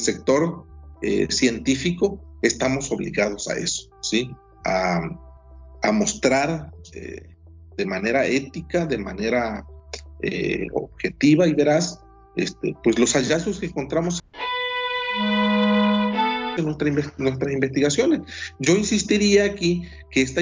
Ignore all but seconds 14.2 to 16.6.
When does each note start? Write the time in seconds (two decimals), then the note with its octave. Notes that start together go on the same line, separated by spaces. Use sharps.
14.37 B4
15.12 G#3
16.13 B3 A4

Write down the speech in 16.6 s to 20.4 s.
en nuestra, nuestras investigaciones. Yo insistiría aquí que esta